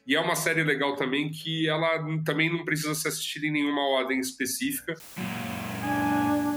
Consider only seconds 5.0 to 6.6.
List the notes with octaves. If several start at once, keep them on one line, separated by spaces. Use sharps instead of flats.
F#2 A#2
D4 G#5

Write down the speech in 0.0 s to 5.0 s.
E é uma série legal também que ela também não precisa ser assistida em nenhuma ordem específica.